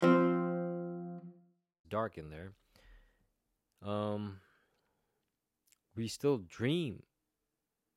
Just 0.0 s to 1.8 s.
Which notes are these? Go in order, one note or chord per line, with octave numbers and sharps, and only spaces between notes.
F3 C4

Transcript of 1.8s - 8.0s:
dark in there. Um, we still dream